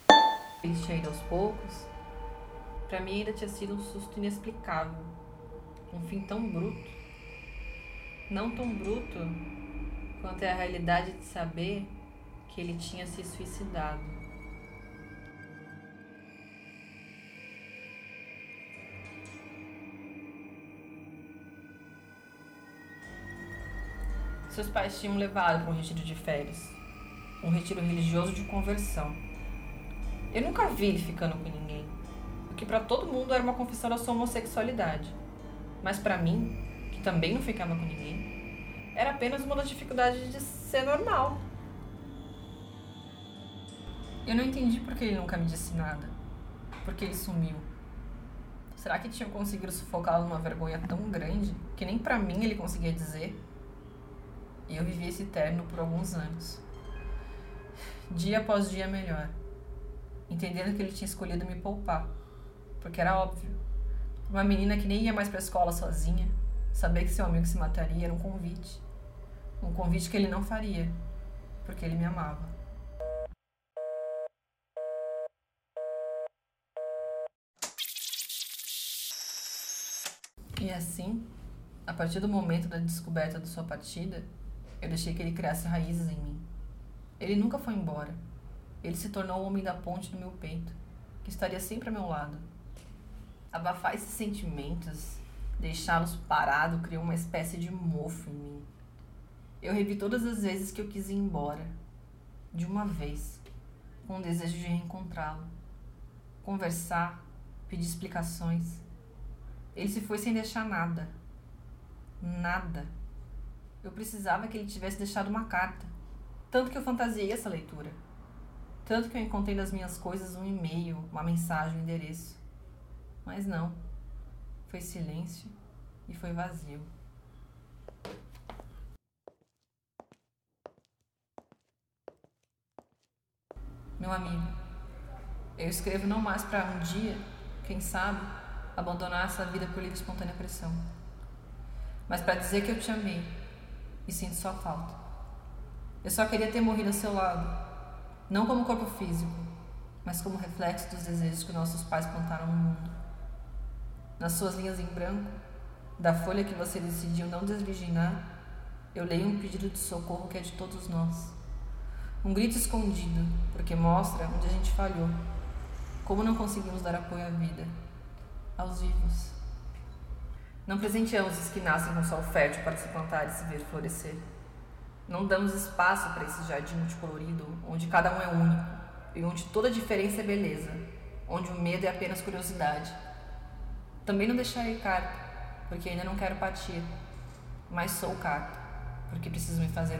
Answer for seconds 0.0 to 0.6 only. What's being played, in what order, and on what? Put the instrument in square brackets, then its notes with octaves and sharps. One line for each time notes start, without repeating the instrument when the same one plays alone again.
[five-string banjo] A5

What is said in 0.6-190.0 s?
ele tinha ido aos poucos, para mim ainda tinha sido um susto inexplicável, um fim tão bruto. Não tão bruto quanto é a realidade de saber que ele tinha se suicidado. Seus pais tinham levado para um retiro de férias, um retiro religioso de conversão. Eu nunca vi ele ficando com ninguém, que para todo mundo era uma confissão da sua homossexualidade. Mas para mim, que também não ficava com ninguém, era apenas uma das dificuldades de ser normal. Eu não entendi por que ele nunca me disse nada. Porque ele sumiu. Será que tinham conseguido sufocá-lo numa vergonha tão grande que nem para mim ele conseguia dizer? E eu vivi esse término por alguns anos. Dia após dia melhor. Entendendo que ele tinha escolhido me poupar. Porque era óbvio. Uma menina que nem ia mais pra escola sozinha, saber que seu amigo se mataria era um convite. Um convite que ele não faria, porque ele me amava. E assim, a partir do momento da descoberta de sua partida, eu deixei que ele criasse raízes em mim. Ele nunca foi embora. Ele se tornou o homem da ponte do meu peito, que estaria sempre ao meu lado. Abafar esses sentimentos, deixá-los parado, criou uma espécie de mofo em mim. Eu revi todas as vezes que eu quis ir embora, de uma vez, com o desejo de reencontrá-lo, conversar, pedir explicações. Ele se foi sem deixar nada. Nada. Eu precisava que ele tivesse deixado uma carta. Tanto que eu fantasiei essa leitura. Tanto que eu encontrei nas minhas coisas um e-mail, uma mensagem, um endereço. Mas não. Foi silêncio e foi vazio. Meu amigo, eu escrevo não mais para um dia, quem sabe, abandonar essa vida por livre e espontânea pressão, mas para dizer que eu te amei e sinto sua falta. Eu só queria ter morrido ao seu lado, não como corpo físico, mas como reflexo dos desejos que nossos pais plantaram no mundo. Nas suas linhas em branco, da folha que você decidiu não desvirginar, eu leio um pedido de socorro que é de todos nós. Um grito escondido, porque mostra onde a gente falhou. Como não conseguimos dar apoio à vida, aos vivos. Não presenteamos os que nascem com sol fértil para se plantar e se ver florescer. Não damos espaço para esse jardim multicolorido, onde cada um é único e onde toda diferença é beleza, onde o medo é apenas curiosidade. Também não deixarei carta, porque ainda não quero partir, mas sou carta, porque preciso me fazer